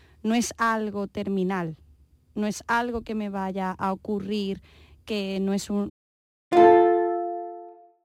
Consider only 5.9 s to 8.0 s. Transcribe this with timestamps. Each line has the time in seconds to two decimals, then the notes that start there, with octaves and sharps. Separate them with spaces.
6.53 F4 A4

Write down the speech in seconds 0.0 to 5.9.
No es algo terminal, no es algo que me vaya a ocurrir que no es